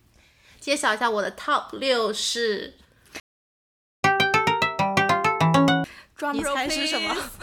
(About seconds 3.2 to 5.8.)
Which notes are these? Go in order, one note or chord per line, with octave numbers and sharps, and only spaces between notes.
G4
G5
A4
A#4
E5
G3
G4
F4
A4
E3
C#4
F#5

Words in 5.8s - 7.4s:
你猜是什么